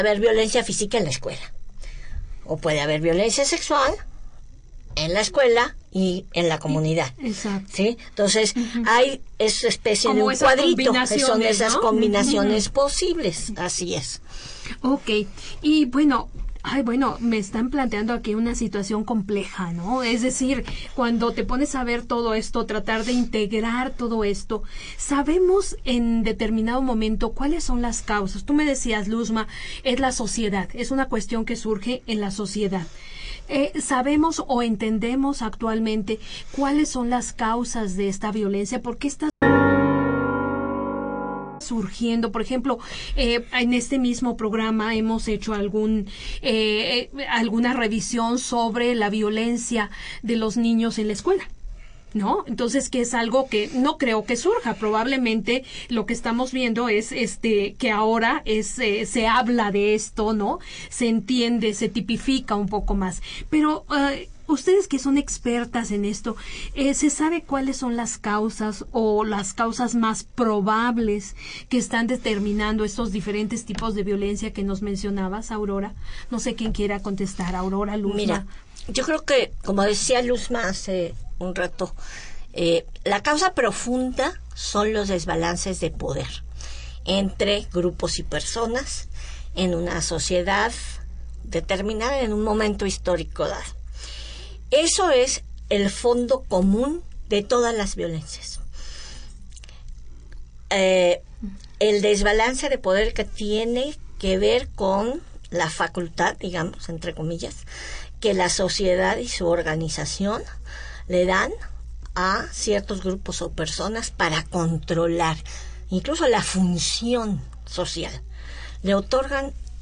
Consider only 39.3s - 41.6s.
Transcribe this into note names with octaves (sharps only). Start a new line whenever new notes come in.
G1 C#4 A#4 A6 A#6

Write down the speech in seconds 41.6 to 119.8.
surgiendo. Por ejemplo, eh, en este mismo programa hemos hecho algún eh, alguna revisión sobre la violencia de los niños en la escuela. ¿no? Entonces, que es algo que no creo que surja. Probablemente lo que estamos viendo es este que ahora es se habla de esto, ¿no? Se entiende, se tipifica un poco más. Pero ustedes que son expertas en esto, eh, ¿se sabe cuáles son las causas o las causas más probables que están determinando estos diferentes tipos de violencia que nos mencionabas, Aurora? No sé quién quiera contestar, Aurora. Mira, yo creo que, como decía Luzma hace un rato, eh, la causa profunda son los desbalances de poder entre grupos y personas en una sociedad determinada en un momento histórico dado. Eso es el fondo común de todas las violencias. Eh, el desbalance de poder que tiene que ver con la facultad, digamos, entre comillas, que la sociedad y su organización le dan a ciertos grupos o personas para controlar incluso la función social. Le otorgan